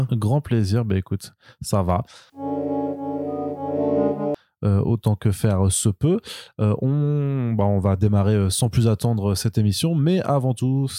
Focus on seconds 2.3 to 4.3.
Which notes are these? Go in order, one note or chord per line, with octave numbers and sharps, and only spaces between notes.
F#2 D3 C#4
C#4
F#2 D3 C#4
B3
F#2 D3 C#4
A3
G#3
D3 G#3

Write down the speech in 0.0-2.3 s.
grand plaisir. Ben, écoute, ça va.